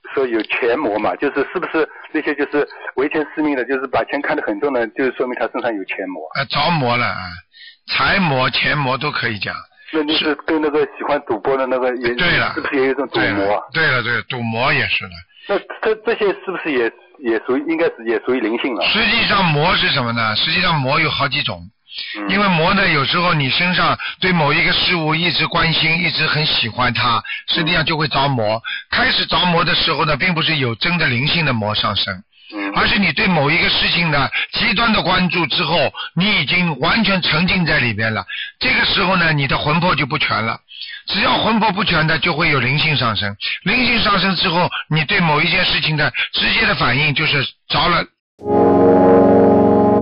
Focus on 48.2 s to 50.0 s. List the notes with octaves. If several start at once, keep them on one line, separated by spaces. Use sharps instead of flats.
F#2 A#2 G#3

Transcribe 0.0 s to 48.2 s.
说有钱魔嘛，就是是不是那些就是维权司命的，就是把钱看得很重的，就是说明他身上有钱魔。啊，着魔了啊，财魔、钱魔都可以讲。那就是跟那个喜欢赌博的那个也对了是不是也有一种赌对魔啊了？，对了，对了，赌魔也是的。那这这些是不是也也属于应该是也属于灵性了？实际上魔是什么呢？实际上魔有好几种，嗯因为魔呢，有时候你身上对某一个事物一直关心，一直很喜欢它，实际上就会着魔。开始着魔的时候呢，并不是有真的灵性的魔上升，嗯而是你对某一个事情的极端的关注之后，你已经完全沉浸在里边了。这个时候呢，你的魂魄就不全了。只要魂魄不全的，就会有灵性上升。灵性上升之后，你对某一件事情的直接的反应就是着了